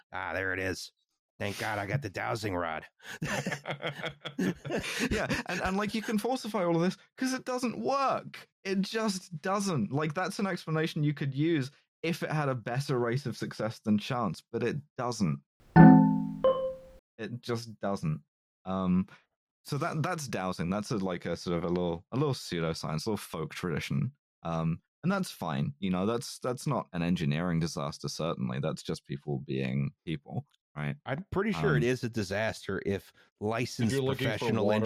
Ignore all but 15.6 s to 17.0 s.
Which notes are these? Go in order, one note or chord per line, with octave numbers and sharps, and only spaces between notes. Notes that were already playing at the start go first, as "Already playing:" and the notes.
E3 G#3 C4 F#5 A5
C5